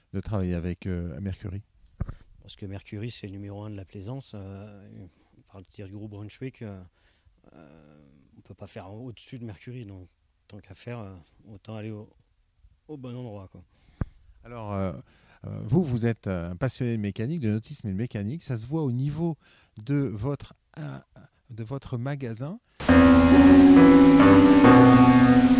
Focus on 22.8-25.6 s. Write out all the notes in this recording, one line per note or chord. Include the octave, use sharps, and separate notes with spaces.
E2 C4
F#3 C#4
E3
G2
B2 C4
B3